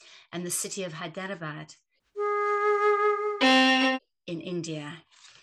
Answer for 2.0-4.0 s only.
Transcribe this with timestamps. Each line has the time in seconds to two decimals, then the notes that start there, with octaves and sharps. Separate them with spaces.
2.17 G#4
3.40 C4 F7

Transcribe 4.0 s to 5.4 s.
in India.